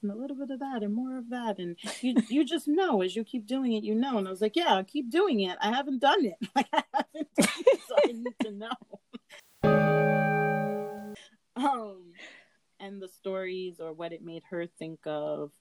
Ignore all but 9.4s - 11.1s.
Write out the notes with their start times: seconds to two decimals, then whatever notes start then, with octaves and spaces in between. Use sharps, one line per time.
9.64 D#3 G#3 C#5 D5 G5 D#6